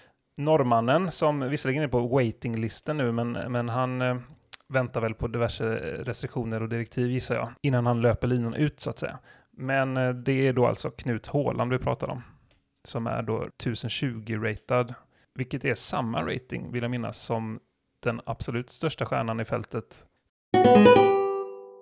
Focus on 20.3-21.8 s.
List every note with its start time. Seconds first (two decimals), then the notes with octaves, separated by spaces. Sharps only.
20.54 F#4
20.64 B3
20.75 G#3
20.85 B4
20.96 G4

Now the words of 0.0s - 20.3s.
norrmannen som visserligen är på waiting-listen nu, men, men han eh, väntar väl på diverse restriktioner och direktiv gissar jag, innan han löper linan ut så att säga. Men eh, det är då alltså Knut Håland vi pratar om, som är då 1020-ratad, vilket är samma rating, vill jag minnas, som den absolut största stjärnan i fältet.